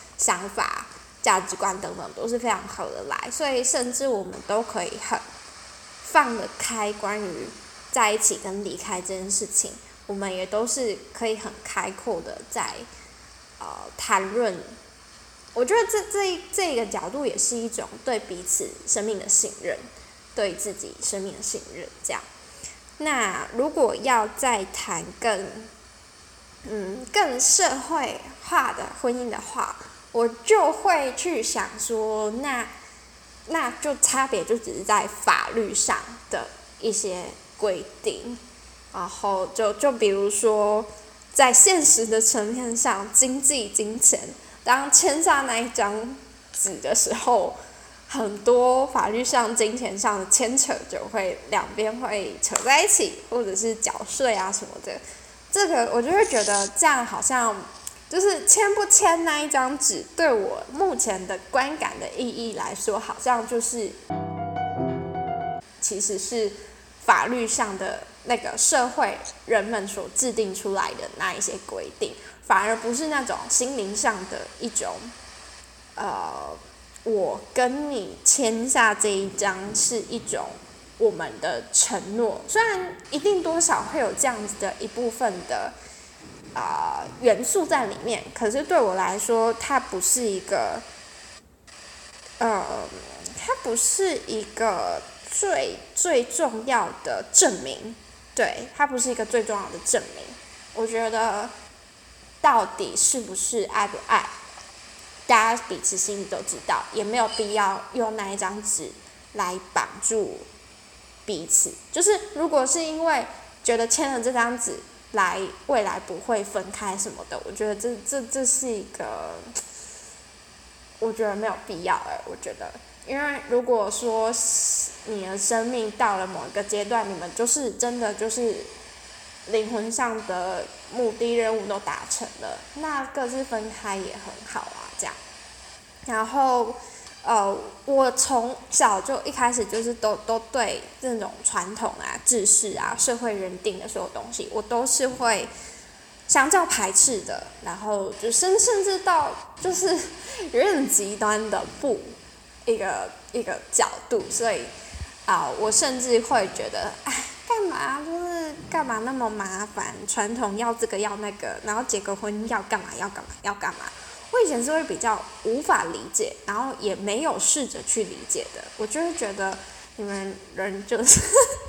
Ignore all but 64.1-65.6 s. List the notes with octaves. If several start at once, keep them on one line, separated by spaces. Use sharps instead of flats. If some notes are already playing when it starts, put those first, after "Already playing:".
Already playing: G2 E3 F#5
F5
F#5
F2 C3 E3
F#5
F5
F#5